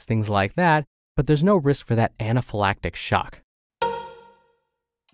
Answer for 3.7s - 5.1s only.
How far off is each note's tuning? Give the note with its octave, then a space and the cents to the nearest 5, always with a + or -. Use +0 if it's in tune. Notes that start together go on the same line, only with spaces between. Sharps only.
A#4 +5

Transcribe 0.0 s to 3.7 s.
things like that, but there's no risk for that anaphylactic shock.